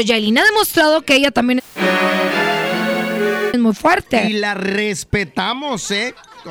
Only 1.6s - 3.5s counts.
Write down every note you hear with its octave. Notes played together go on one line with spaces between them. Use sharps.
F#3 G3 D4 E4 C#5 D#5
E3 G#3 E4 F5 A5
F3 A3 B3 C#5 F#5
F#4 G#4 D5